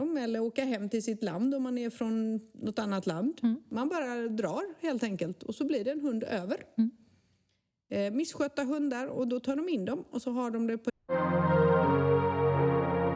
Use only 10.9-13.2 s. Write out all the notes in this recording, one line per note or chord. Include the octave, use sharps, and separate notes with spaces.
F2 D#3 C5
A#4
F#2 C#3 A#4
A#4
F2 C#3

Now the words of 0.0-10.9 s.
dem eller åka hem till sitt land om man är från något annat land. Mm. Man bara drar helt enkelt och så blir det en hund över. Mm eh, misskötta hundar och då tar de in dem och så har de det på